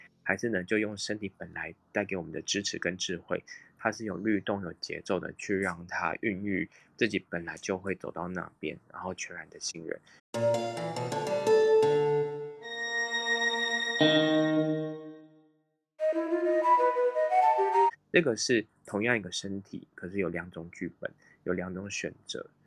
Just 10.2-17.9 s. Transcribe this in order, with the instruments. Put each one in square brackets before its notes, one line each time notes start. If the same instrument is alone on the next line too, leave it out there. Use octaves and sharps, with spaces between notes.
[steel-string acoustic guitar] A#2
F5
E3
B2
D3
G3
A4
D3
[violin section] A#3 A#6
[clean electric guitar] D#3
[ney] D#5
E4
F4
D#5
B5
B4
B4
D#5
F#5
A5
G4
A#5